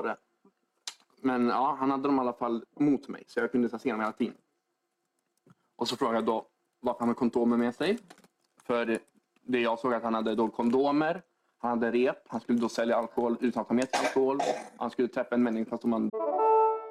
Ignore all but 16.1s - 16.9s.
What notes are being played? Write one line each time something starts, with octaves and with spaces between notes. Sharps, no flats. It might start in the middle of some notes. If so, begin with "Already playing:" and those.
A3
E4
D4
F#4
A4